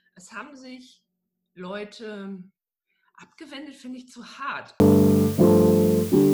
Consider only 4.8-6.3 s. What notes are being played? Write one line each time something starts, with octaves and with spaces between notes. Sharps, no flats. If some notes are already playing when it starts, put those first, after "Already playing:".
Already playing: G2 D3 A3
G2 F3 A3 F4
D3 G3 D4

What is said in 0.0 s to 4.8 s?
Es haben sich Leute abgewendet, finde ich zu hart.